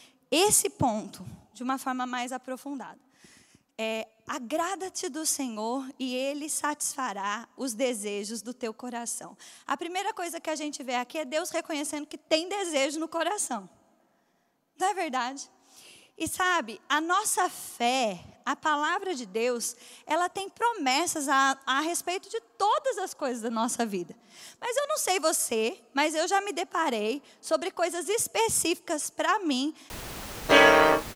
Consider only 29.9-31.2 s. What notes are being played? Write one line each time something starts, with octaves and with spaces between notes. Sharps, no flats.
D#3 G3 A3 C#4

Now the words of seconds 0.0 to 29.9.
esse ponto, de uma forma mais aprofundada. É, Agrada-te do Senhor e Ele satisfará os desejos do teu coração. A primeira coisa que a gente vê aqui é Deus reconhecendo que tem desejo no coração. Não é verdade? E sabe, a nossa fé, a palavra de Deus, ela tem promessas a, a respeito de todas as coisas da nossa vida. Mas eu não sei você, mas eu já me deparei sobre coisas específicas para mim